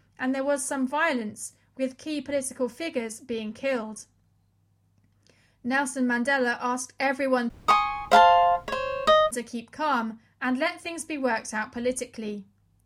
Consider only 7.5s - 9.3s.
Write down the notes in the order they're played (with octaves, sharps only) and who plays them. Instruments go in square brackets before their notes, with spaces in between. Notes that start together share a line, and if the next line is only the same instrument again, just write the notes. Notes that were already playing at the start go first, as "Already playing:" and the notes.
[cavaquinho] G#5 C6 C#6 D#6
C5 F5 A5 C6
C5 C#5
D#5